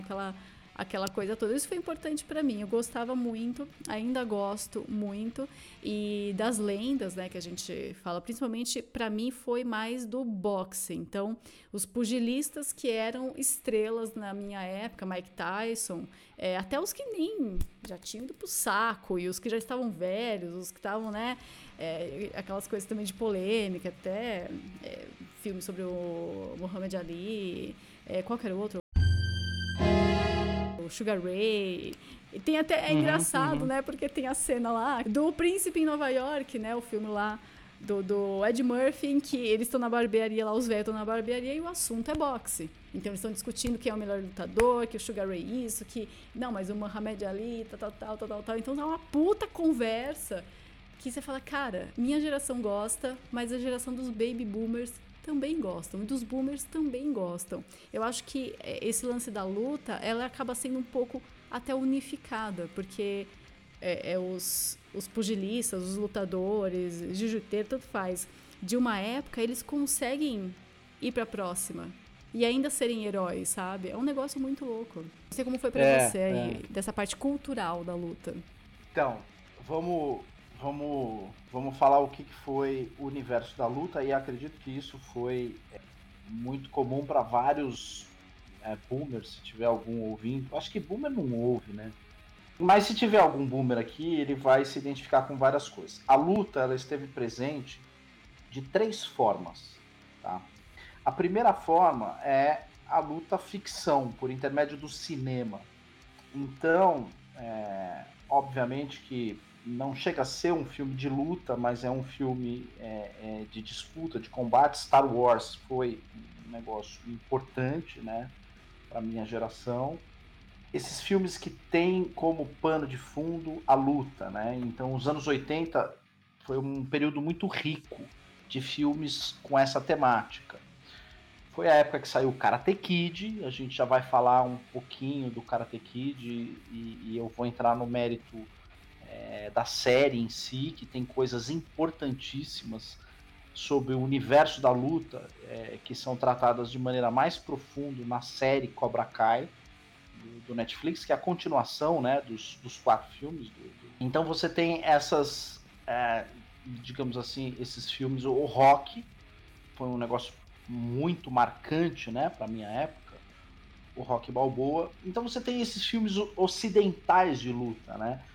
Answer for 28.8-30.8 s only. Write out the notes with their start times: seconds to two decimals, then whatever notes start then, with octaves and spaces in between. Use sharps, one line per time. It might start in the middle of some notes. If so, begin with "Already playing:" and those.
28.96 F2 A2 G6
29.79 D#1 G3 F4 G#4 D#5 E5